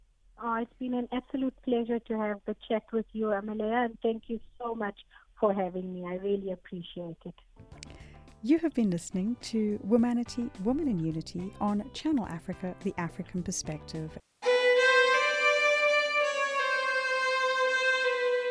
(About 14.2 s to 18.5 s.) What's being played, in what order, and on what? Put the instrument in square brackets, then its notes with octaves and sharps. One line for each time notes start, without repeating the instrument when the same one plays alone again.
[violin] B4
C5
D5
D5
C#5
C5
C5
B4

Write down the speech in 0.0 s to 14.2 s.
Oh, it's been an absolute pleasure to have the chat with you, Amelia, and thank you so much for having me. I really appreciate it. You have been listening to Womanity, Woman in Unity on Channel Africa, The African Perspective,